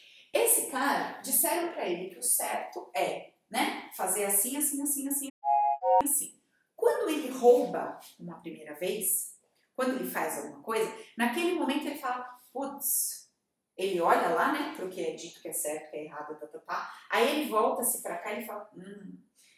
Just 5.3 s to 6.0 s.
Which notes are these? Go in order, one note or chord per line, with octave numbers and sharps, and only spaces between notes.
F5 G#5
C5 F#5 A#5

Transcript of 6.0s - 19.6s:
assim. Quando ele rouba uma primeira vez, quando ele faz alguma coisa, naquele momento ele fala, putz, ele olha lá, né, pro que é dito que é certo, que é errado, tá, tá, tá. Aí ele volta-se para cá e fala, hum,